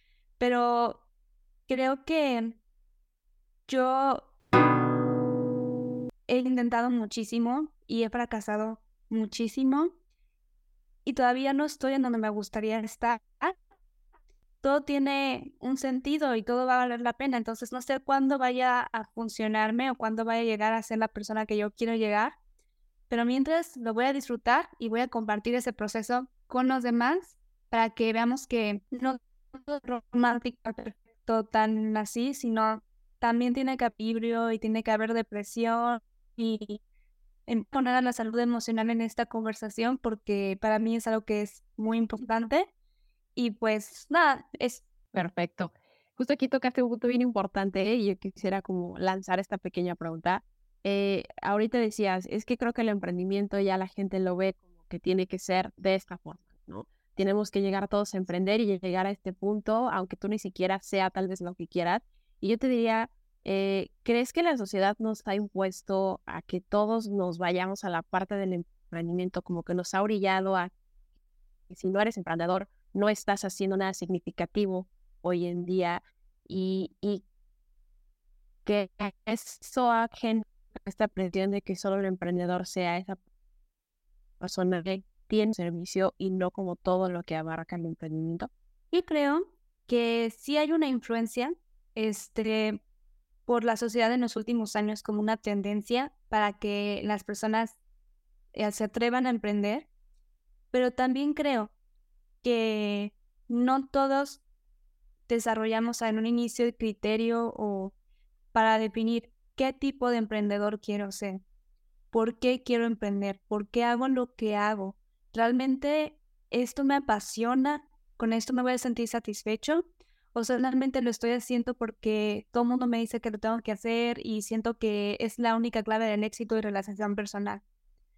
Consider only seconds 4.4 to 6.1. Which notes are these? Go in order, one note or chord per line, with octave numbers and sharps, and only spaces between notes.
B2 D3 D#3 B3